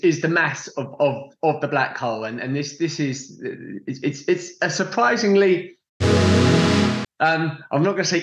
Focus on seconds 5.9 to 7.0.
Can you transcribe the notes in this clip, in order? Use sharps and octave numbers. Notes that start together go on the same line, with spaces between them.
F#2 B2 E3 G#3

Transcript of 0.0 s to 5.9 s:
is the mass of, of of the black hole, and and this this is it's it's a surprisingly